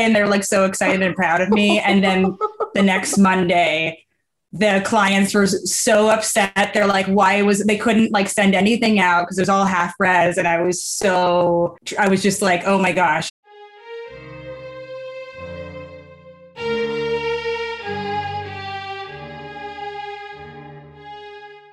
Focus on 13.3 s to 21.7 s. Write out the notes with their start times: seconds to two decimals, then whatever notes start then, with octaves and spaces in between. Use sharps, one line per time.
13.47 G#4
13.79 A#4
14.10 C2 C3 D#3 C5
15.34 F2 D3
16.58 D2 A#4
16.63 D3
16.89 A#4
17.83 G2 D3 G#4
18.45 G4
19.07 D#2 D3 G#4
20.32 D#2 D3
20.95 G#4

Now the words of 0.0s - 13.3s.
And they're like so excited and proud of me. And then the next Monday, the clients were so upset. They're like, why was they couldn't like send anything out because it was all half res. And I was so, I was just like, oh my gosh.